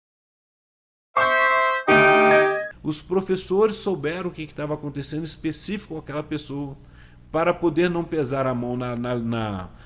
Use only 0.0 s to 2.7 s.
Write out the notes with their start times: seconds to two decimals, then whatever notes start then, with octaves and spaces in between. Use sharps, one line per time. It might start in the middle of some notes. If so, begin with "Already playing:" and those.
1.17 C5 E5 C#6 G6
1.88 D2 D#3 D#4 G4 G5
2.31 D#5 G#6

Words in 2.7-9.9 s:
Os professores souberam o que estava acontecendo específico com aquela pessoa, para poder não pesar a mão na, na, na,